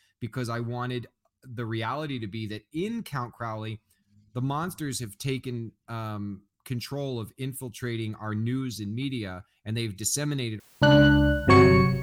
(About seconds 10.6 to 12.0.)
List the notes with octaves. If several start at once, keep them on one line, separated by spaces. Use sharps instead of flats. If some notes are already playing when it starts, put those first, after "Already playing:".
C#2 D4 F#6
G1 C3 F#3 C#5 C#7